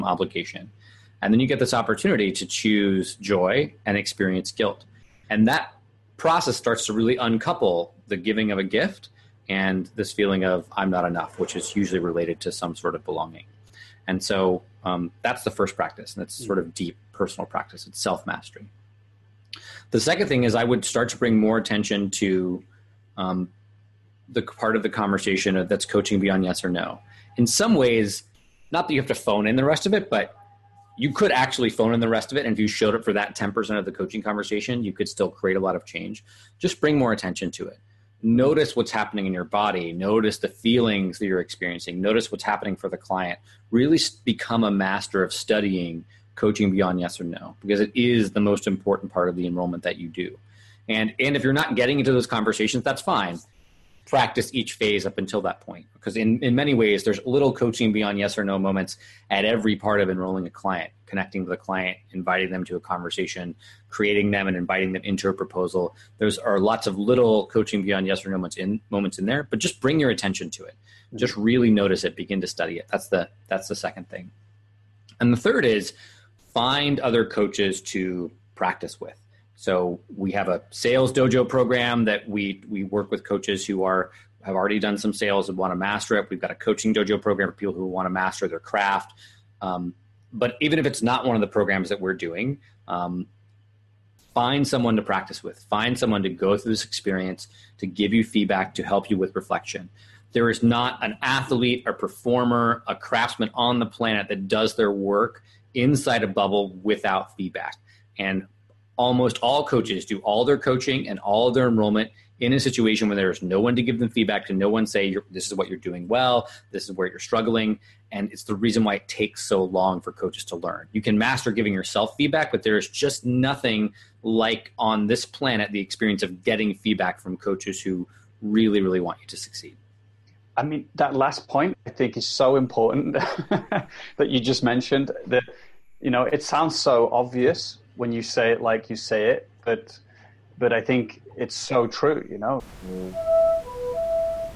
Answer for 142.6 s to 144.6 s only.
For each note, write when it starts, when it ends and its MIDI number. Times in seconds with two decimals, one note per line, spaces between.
142.81 143.07 42
143.14 143.55 76
143.64 143.93 71
143.94 144.46 76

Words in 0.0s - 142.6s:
obligation. And then you get this opportunity to choose joy and experience guilt. And that process starts to really uncouple the giving of a gift and this feeling of I'm not enough, which is usually related to some sort of belonging. And so um, that's the first practice, and it's sort of deep personal practice. It's self mastery. The second thing is I would start to bring more attention to um, the part of the conversation that's coaching beyond yes or no. in some ways, not that you have to phone in the rest of it, but you could actually phone in the rest of it. And if you showed up for that 10% of the coaching conversation, you could still create a lot of change. Just bring more attention to it. Notice what's happening in your body. Notice the feelings that you're experiencing. Notice what's happening for the client. Really become a master of studying coaching beyond yes or no because it is the most important part of the enrollment that you do. And, and if you're not getting into those conversations, that's fine practice each phase up until that point. Because in, in many ways, there's little coaching beyond yes or no moments at every part of enrolling a client, connecting with a client, inviting them to a conversation, creating them and inviting them into a proposal. There's are lots of little coaching beyond yes or no moments in moments in there, but just bring your attention to it. Mm-hmm. Just really notice it, begin to study it. That's the that's the second thing. And the third is find other coaches to practice with. So we have a sales dojo program that we we work with coaches who are have already done some sales and want to master it. We've got a coaching dojo program for people who want to master their craft. Um, but even if it's not one of the programs that we're doing, um, find someone to practice with. Find someone to go through this experience to give you feedback to help you with reflection. There is not an athlete, a performer, a craftsman on the planet that does their work inside a bubble without feedback. And almost all coaches do all their coaching and all their enrollment in a situation where there's no one to give them feedback, to no one say this is what you're doing well, this is where you're struggling, and it's the reason why it takes so long for coaches to learn. You can master giving yourself feedback, but there's just nothing like on this planet the experience of getting feedback from coaches who really, really want you to succeed. I mean, that last point I think is so important that you just mentioned. That you know, it sounds so obvious, when you say it like you say it, but but I think it's so true. You know,